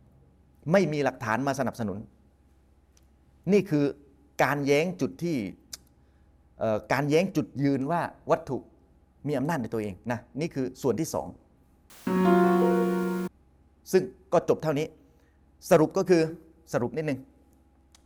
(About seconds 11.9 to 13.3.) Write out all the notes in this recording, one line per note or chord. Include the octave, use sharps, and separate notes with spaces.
F#3
F4
F#4
A#4